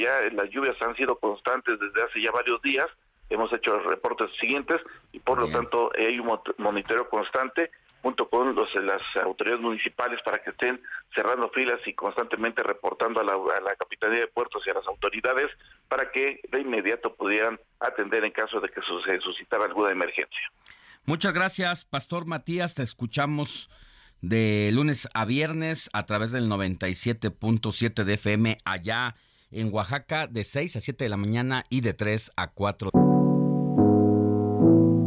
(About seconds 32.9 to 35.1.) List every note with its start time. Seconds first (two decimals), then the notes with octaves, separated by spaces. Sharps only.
32.94 D3 F#3 B3
33.76 G#2 G#3 B3
34.60 A2 E3 B3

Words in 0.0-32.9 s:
ya las lluvias han sido constantes desde hace ya varios días, hemos hecho los reportes siguientes y por lo tanto hay un monitoreo constante junto con los, las autoridades municipales para que estén cerrando filas y constantemente reportando a la, a la Capitanía de Puertos y a las autoridades para que de inmediato pudieran atender en caso de que se suscitara alguna emergencia. Muchas gracias, Pastor Matías. Te escuchamos de lunes a viernes a través del 97.7 de FM allá en Oaxaca de 6 a 7 de la mañana y de 3 a 4